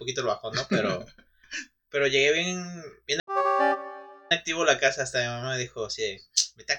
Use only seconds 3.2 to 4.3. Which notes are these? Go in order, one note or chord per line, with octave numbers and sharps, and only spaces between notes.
G4
C#5
G4
C#4 D5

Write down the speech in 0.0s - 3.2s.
poquito el bajón, ¿no? Pero, pero llegué bien, bien